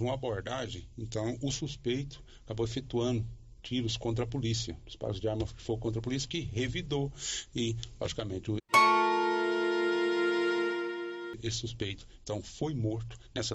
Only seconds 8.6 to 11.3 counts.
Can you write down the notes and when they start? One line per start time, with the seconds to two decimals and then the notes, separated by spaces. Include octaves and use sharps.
8.74 A3 F4 A#4 C#6